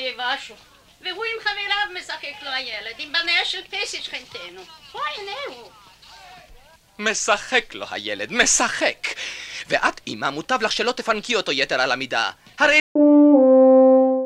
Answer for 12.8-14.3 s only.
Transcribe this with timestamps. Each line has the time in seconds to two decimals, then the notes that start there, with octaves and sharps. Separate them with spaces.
12.96 D4
13.35 C4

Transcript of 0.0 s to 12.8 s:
יבשו. והוא עם חבריו משחק לו הילד, עם בניה של פסי שכנתנו. הו, הנה הוא. משחק לו הילד, משחק. ואת, אמא, מוטב לך שלא תפנקי אותו יתר על המידה. הרי